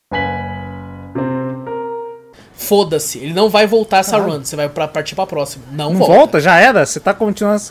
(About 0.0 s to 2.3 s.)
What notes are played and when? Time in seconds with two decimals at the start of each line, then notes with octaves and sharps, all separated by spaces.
0.11 F#1 B4 G#5 B6 F#7
1.15 C3 C4
1.67 A#4